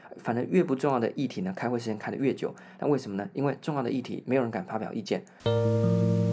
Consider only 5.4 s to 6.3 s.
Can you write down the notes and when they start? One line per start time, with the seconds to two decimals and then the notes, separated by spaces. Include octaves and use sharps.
5.46 A2 A#4 D5
5.65 A2
5.84 F3
6.03 A2